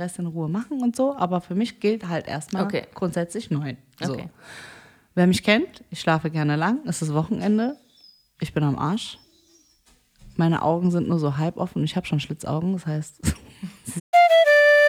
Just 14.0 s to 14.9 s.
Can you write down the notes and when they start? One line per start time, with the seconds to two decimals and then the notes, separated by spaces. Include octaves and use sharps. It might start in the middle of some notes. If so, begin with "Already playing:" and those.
14.13 F5
14.29 E5
14.45 D5